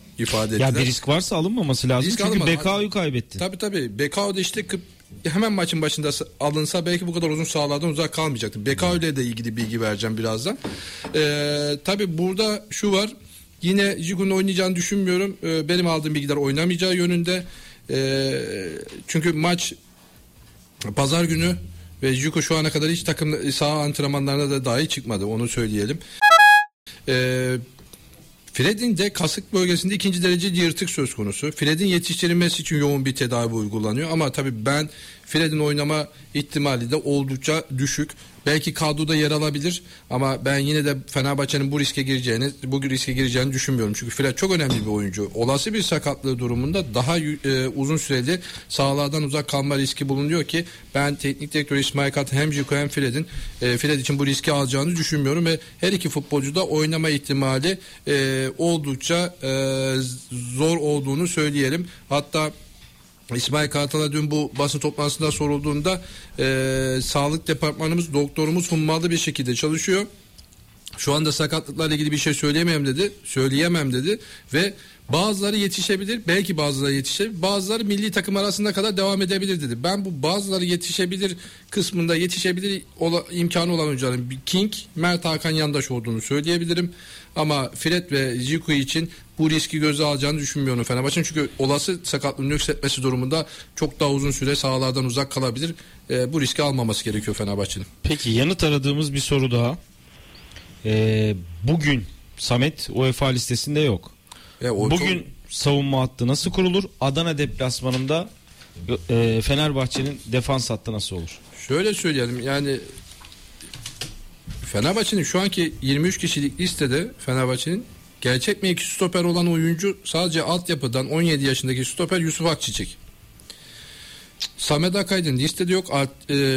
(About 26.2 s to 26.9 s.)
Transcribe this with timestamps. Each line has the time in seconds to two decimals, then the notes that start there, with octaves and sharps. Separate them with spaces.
26.22 G#5
26.30 E5
26.38 G#5